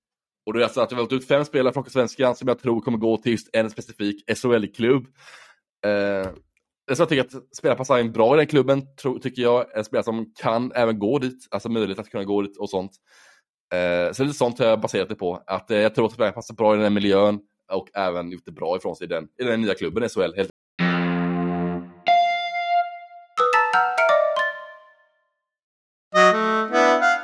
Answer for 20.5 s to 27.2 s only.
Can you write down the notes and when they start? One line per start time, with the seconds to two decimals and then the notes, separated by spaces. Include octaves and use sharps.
20.80 F2
22.08 F5
23.38 B4 D#6 E6
23.53 A5 A#5 E6 A6 B6 E7
23.73 F#5 A#5 E6 F6 G6
23.98 E5 A#5 F6 C#7 D7
24.09 D5 D#5 D6
24.36 C6 A6
26.15 F#3 D#5
26.32 A3
26.71 B3 D4 E4
27.00 F5 F#5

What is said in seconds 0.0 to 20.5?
Och då är det alltså att jag har valt ut fem spelare från Svenskan som jag tror kommer gå till just en specifik SHL-klubb. Eh, det som jag tycker att spelare passar in bra i den klubben, tro, tycker jag. En spelare som kan även gå dit, alltså möjlighet att kunna gå dit och sånt. Eh, så det är sånt har jag baserat det på. Att eh, jag tror att spelaren passar bra i den här miljön och även gjort det bra ifrån sig i den, i den nya klubben SHL helt